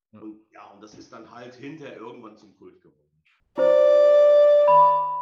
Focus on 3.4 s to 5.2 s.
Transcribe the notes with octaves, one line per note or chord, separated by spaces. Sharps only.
E4 C5 D5
B5